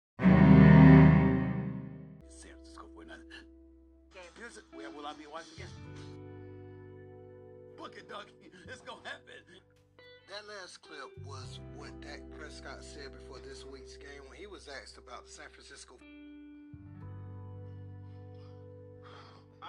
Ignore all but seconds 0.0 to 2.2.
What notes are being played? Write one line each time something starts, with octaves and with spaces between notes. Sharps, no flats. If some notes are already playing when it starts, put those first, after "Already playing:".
D#2 C3 D#3 F#3 G3